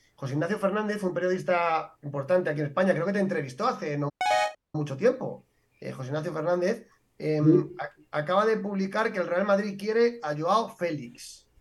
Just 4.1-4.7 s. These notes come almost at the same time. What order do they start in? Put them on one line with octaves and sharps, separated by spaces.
F#5 G#5 D#5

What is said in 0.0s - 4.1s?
José Ignacio Fernández, un periodista importante aquí en España, creo que te entrevistó hace no